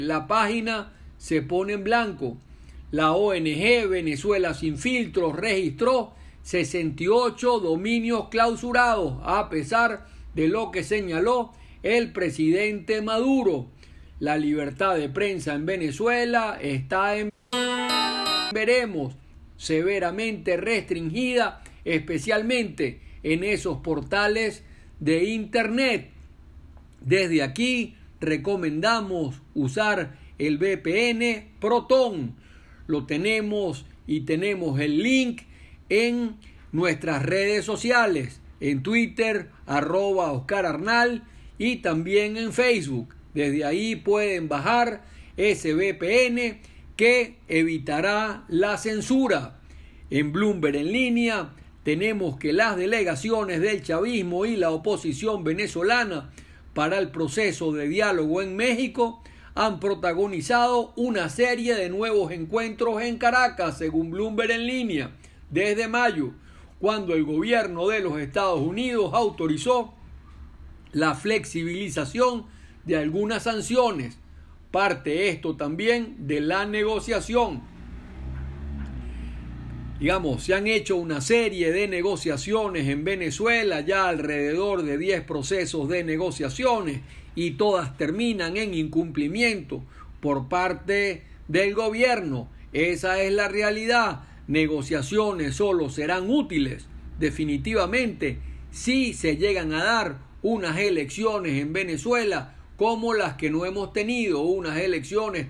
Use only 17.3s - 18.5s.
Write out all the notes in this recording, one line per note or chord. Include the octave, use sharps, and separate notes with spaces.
B3 B4
A4
D#4
G4
G4
D#4 F#4